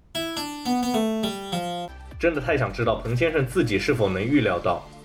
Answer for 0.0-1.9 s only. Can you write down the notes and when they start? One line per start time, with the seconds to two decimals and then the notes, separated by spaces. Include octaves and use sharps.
0.15 E4
0.37 D4
0.66 B3
0.83 B3
0.94 A3
1.23 G3
1.52 F3